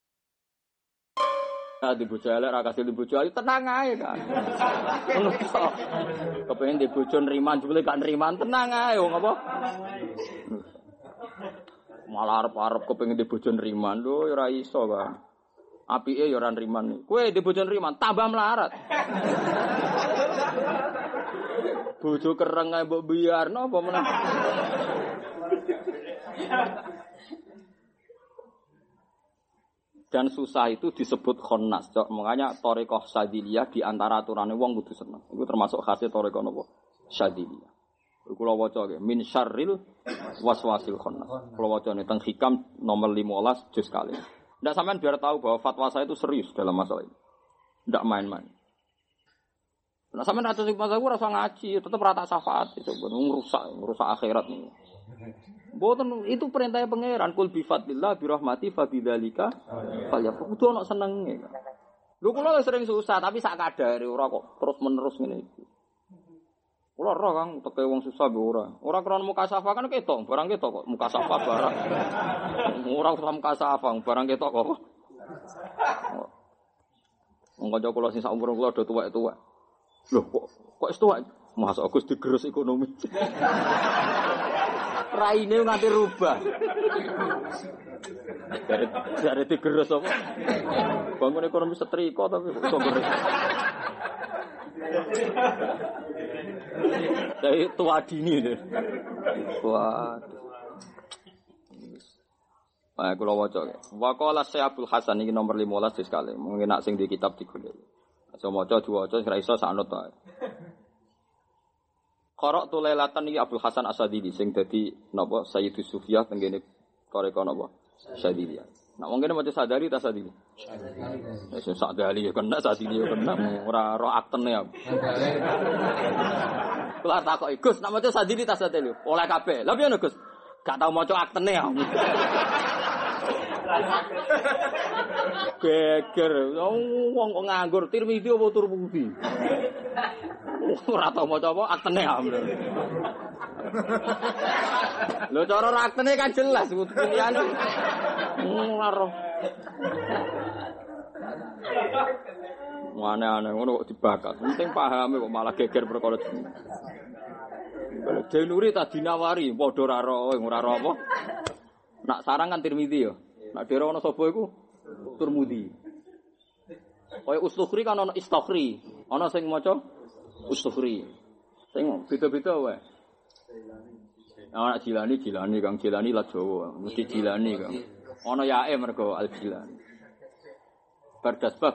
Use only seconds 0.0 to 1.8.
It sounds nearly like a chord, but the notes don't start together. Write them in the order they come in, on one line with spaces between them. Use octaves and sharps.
C6 D5 C#5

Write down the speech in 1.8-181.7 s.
hati bojo elek ra kasih di bojo ayu tenang ae kan. Menungso. Kepengin di bojo nriman jebule gak nriman tenang ae wong apa? Malah arep-arep kepengin di bojo nriman lho ya ora iso kan. Apike ya ora nriman. Kowe di bojo nriman tambah melarat. Bojo kereng ae mbok biarno apa meneh. Dan susah itu disebut khonnas. Makanya torekoh sadiliyah di antara aturannya wong kudu seneng. Itu termasuk khasnya torekoh nopo sadiliyah. Kulo waca nggih min syarril waswasil khonnas. Kulo waca nih teng hikam nomor 15 juz kali. Ndak sampean biar tahu bahwa fatwa saya itu serius dalam masalah ini. Ndak main-main. Nah sampean atus masalah gue rasa ngaji, tetap rata syafaat itu merusak, merusak akhirat nih. Boten itu perintahnya pangeran kul bi fadlillah bi rahmati fa bidzalika falya. Kudu ono senenge. Lho kula sering susah tapi sak kadare ora kok terus menerus ngene iki. Kula ora Kang teke wong susah be ora. Ora krana muka safa kan ketok, barang ketok kok muka safa barang. Ora usah muka safa, barang ketok kok. Wong kanca kula sing sak umur kula do tuwek-tuwek. Loh kok kok tuwek? Masa Agus digerus ekonomi. Raine nganti rubah. Dari dari digerus apa? Bangun ekonomi setrika tapi kok gerus. Dari tua dini deh. Wah. Nah, kula waca. Wa qala Syekh Hasan ini nomor 15 sekali. Mungkin nak sing di kitab digolek. Aja maca diwaca ora iso sanut wae. Korok tu lelatan iki Abdul Hasan Asadili sing dadi napa Sayyidus Sufiyah tenggene koreko napa Sadili. Nah wong kene maca sadari ta sadili. Ya, sadali ya kena sadili ya kena ora ro aktene ya. Kula takoki Gus nak maca sadili ta sadili. Oleh kabeh. Lah piye Gus? Gak tau maca aktene ya. Geger, wong kok nganggur Tirmidzi apa Turmudi? Ora tau maca apa aktene amre. Lho cara aktene kan jelas pilihan. Ora Aneh-aneh ngono kok dibakat. Penting paham kok malah geger perkara jeneng. Denuri tak dinawari padha ora ora apa. Nak sarang kan Tirmidzi ya. Nak dhewe ana sapa iku? Turmudi. Kaya Ustukhri kan ana Istakhri. Ana sing maca Ustukhri. Sing beda-beda wae. Ana Jilani Jilani Kang Jilani lah Jawa, mesti Jilani Kang. Ana yae mergo Al Jilani. Bardasbah